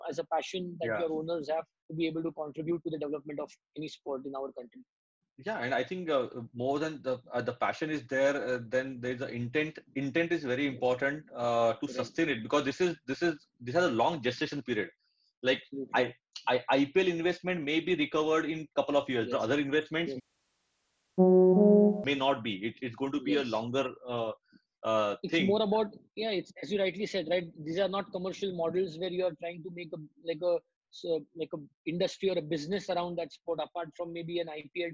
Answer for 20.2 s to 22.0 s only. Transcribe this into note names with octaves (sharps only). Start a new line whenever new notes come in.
F#3
G#3